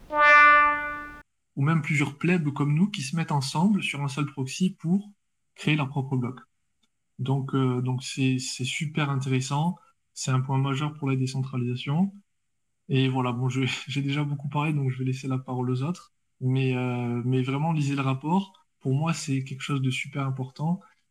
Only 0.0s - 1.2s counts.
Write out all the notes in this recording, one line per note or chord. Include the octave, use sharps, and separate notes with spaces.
D4